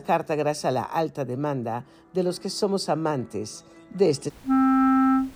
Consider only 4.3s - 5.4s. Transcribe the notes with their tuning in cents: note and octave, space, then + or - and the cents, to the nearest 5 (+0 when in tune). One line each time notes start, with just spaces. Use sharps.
C4 +15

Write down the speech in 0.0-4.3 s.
carta gracias a la alta demanda de los que somos amantes de este